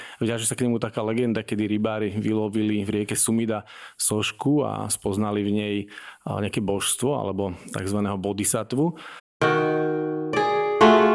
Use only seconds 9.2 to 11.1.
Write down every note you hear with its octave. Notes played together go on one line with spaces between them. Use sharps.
D#3 F#4
G#4 D5
A3 F4 F#4 G#4